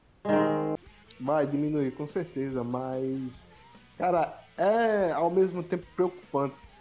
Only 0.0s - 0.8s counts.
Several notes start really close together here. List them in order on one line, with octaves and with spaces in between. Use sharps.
G#3 D#3 C4